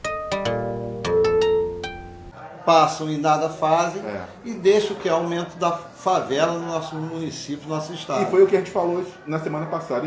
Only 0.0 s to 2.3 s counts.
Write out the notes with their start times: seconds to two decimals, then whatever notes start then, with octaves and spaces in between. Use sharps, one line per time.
0.04 D#5
0.32 G3
0.45 A#2
1.05 F2
1.24 A4
1.41 A#5
1.84 G5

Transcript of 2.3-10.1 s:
passam e nada fazem é. e deixam que é aumento da favela no nosso município, no nosso estado. E foi o que a gente falou na semana passada.